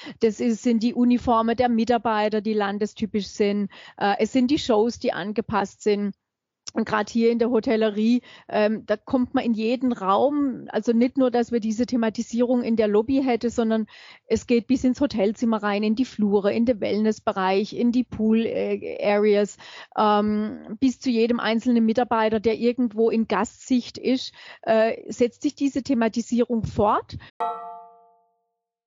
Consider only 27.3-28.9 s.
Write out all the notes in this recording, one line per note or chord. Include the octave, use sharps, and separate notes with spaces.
A#4 F5 A5 C#6 D6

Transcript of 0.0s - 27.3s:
Das ist, sind die Uniformen der Mitarbeiter, die landestypisch sind. Äh, es sind die Shows, die angepasst sind. Und gerade hier in der Hotellerie, ähm, da kommt man in jeden Raum, also nicht nur, dass wir diese Thematisierung in der Lobby hätte, sondern es geht bis ins Hotelzimmer rein, in die Flure, in den Wellnessbereich, in die Pool-Areas, ähm, bis zu jedem einzelnen Mitarbeiter, der irgendwo in Gastsicht ist, äh, setzt sich diese Thematisierung fort.